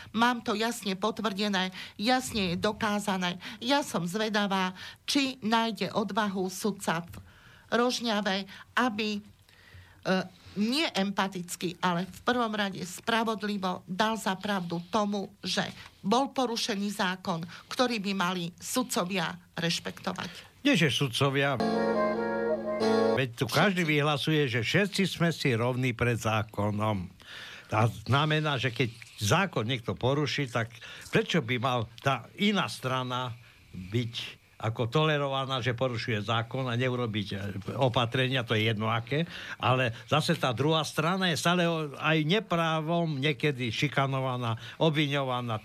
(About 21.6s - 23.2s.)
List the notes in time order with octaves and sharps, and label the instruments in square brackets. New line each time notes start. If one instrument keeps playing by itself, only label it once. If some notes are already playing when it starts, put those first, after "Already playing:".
Already playing: [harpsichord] A2 F3 A#3 C#4
[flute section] A#4 C#5
C5 D#5
A#4 C#5
D#5
C#5
C5 D#5
[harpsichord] A2 A3 C#4 F#4 [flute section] A#4 C#5